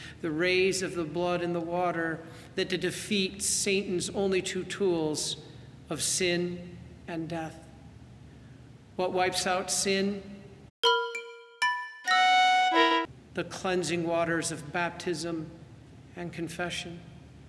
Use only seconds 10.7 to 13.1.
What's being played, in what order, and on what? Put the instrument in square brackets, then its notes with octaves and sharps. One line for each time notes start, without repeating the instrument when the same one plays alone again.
[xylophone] A#4 B5 F6
D7
B5 A6 D7
[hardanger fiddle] F#5 [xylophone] E6 A#6
[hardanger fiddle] E4 A#4